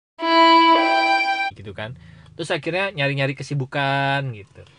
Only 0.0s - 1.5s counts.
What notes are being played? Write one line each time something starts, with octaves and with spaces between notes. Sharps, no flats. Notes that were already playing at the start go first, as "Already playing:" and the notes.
E4
G5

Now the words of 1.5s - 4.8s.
gitu kan. Terus akhirnya nyari-nyari kesibukan gitu.